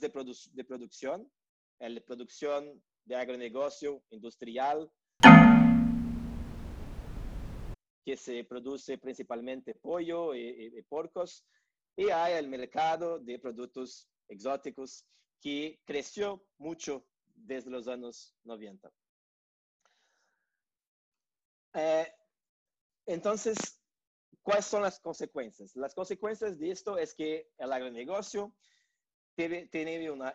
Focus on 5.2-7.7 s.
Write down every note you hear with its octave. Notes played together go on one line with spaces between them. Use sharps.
E3 G#3 A#3 C4 A#5